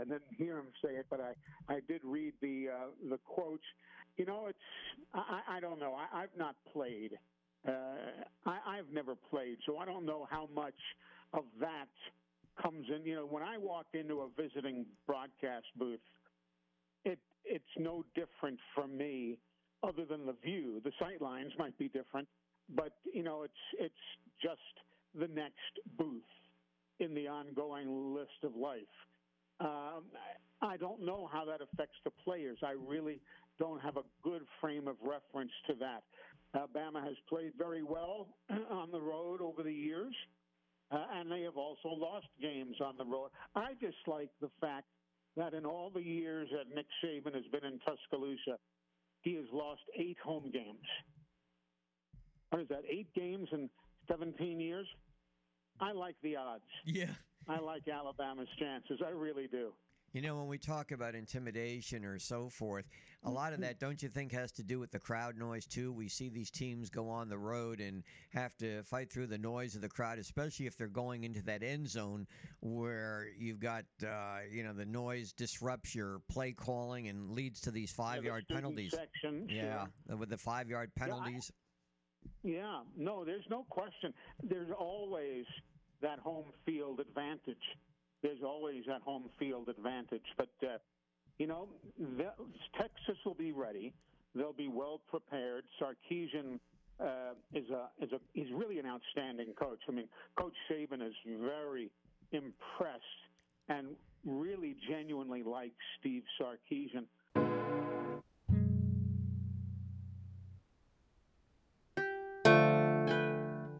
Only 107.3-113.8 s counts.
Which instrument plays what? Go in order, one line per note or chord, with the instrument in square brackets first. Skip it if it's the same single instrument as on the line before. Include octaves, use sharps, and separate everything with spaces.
[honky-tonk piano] A#2 D3 G#3 B3
[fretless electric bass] F#2 B2 F#3 G#3
[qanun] G4
[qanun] D3 F3 D4 [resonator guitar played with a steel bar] A3
[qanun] B4 G5 G#5